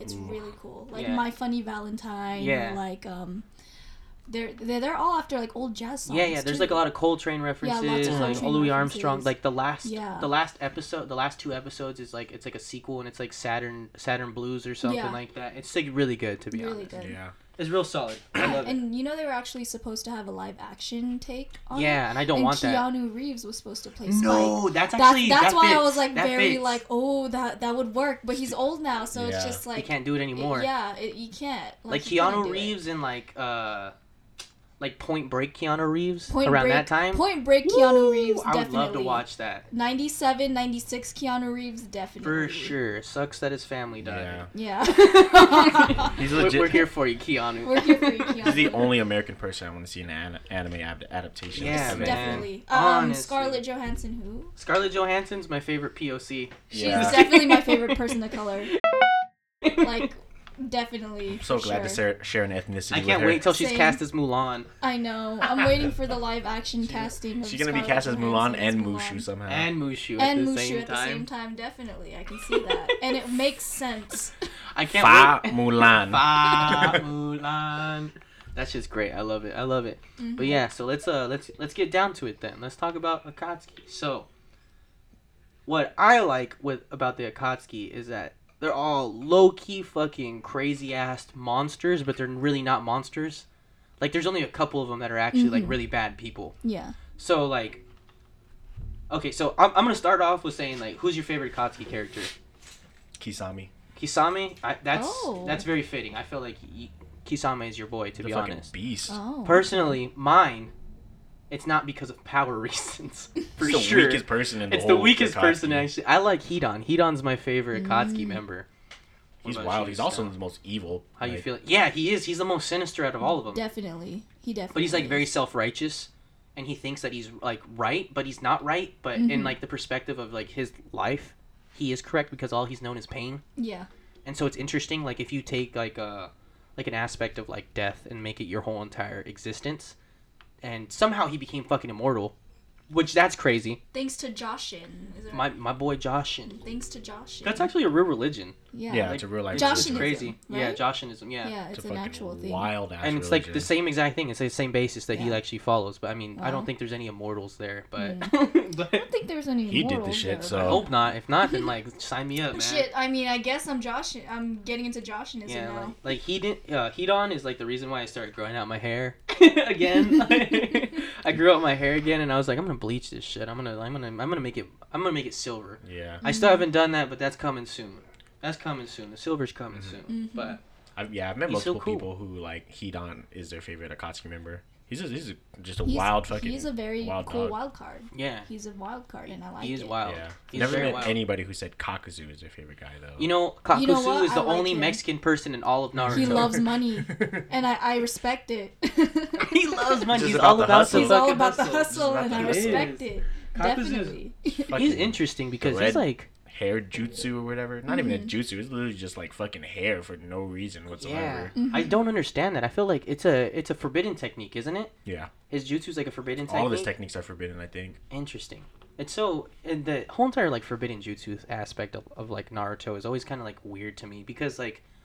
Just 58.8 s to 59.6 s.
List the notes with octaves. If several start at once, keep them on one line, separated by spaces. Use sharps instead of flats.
E5
C5
F#5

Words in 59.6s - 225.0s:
Like, definitely. I'm so glad sure. to share, share an ethnicity I can't her. wait till she's Same. cast as Mulan I know. I'm waiting for the live action casting. She's gonna be cast as Mulan Johansson and Mulan. Mushu somehow. and Mushu And the Mushu same at the time. same time, definitely. I can see that. and it makes sense. I can't Fa wait. Mulan. Fa Mulan. That's just great. I love it. I love it. Mhm. But yeah, so let's uh let's let's get down to it then. Let's talk about Akatsuki. So what I like with about the Akatsuki is that they're all low key fucking crazy ass monsters, but they're really not monsters. Like there's only a couple of them that are actually like Mhm. really bad people. Yeah. So like Okay, so I'm, I'm gonna start off with saying like who's your favorite Katsuki character? Kisami. Kisame, I, that's Oh. that's very fitting. I feel like y- Kisame is your boy to the be fucking honest. beast. Oh. Personally, mine, it's not because of power reasons. For He's the weakest person in the it's whole the weakest Akatsuki. person actually. I like Hidan. Hidan's my favorite Akatsuki Mm. member. What He's wild. He's also the most evil. How you feel? Yeah, he is. He's the most sinister out of all of them. Definitely. He definitely. But he's like is. very self-righteous, and he thinks that he's like right, but he's not right. But in Mhm. like the perspective of like his life, he is correct because all he's known is pain. Yeah. and so it's interesting like if you take like a like an aspect of like death and make it your whole entire existence and somehow he became fucking immortal which that's crazy Thanks to Jashin. Is it my my boy jashin Thanks to Jashin. that's actually a real religion Yeah. Yeah, Like, it's a real life. it's Jashinism, crazy yeah right? jashinism yeah, Yeah, It's it's a an fucking actual thing. wild ass. and it's like the same exact thing it's the same basis that he actually follows but i mean i don't think there's any immortals there but I but don't think there's any. He did the shit, there, so- i hope not if not then like sign me up man Shit, I mean, I guess I'm Josh. I'm getting into Jashinism Yeah, now. like, like he didn't. Uh, Hidan is like the reason why I started growing out my hair again. I grew out my hair again, and I was like, I'm gonna bleach this shit. I'm gonna, I'm gonna, I'm gonna make it. I'm gonna make it silver. Yeah. I still haven't done that, but that's coming soon. That's coming soon. The silver's coming Mhm. soon. Mhm. But I've, yeah, I've met He's so multiple cool. people who like Hidan is their favorite Akatsuki member. He's just, he's just a He's- wild fucking. He's a very wild cool dog. wild card. yeah, He's a wild card, and I like He's is it. wild. yeah. He's Never met wild. anybody who said Kakuzu is their favorite guy though. You know, Kakuzu You know what? is the like only him. Mexican person in all of Naruto. He loves money, and I, I respect it. he loves money. Just He's about all the about hustle. the He's all about the hustle. hustle, and I respect it. Kakuzu's- Definitely. He's interesting because he's like hair jutsu or whatever. Not even a Mhm. jutsu. It's literally just like fucking hair for no reason Yeah, whatsoever. Mhm. I don't understand that. I feel like it's a it's a forbidden technique, isn't it? Yeah. His jutsu's like a forbidden technique. All of his techniques are forbidden. I think. Interesting. It's so and the whole entire like forbidden jutsu aspect of, of like Naruto is always kind of like weird to me because like